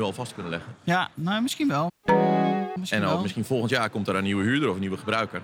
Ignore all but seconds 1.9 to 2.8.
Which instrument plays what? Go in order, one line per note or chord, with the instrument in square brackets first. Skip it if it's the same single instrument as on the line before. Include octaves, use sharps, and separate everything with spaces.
[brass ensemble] E3 G#3 C#4 [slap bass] G3 [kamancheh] F#4 G#4 [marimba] B4 A#5